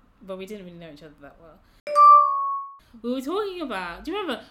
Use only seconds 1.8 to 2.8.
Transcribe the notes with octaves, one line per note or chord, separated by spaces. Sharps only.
D5
D6
C#6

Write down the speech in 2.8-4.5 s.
We were talking about. Do you remember?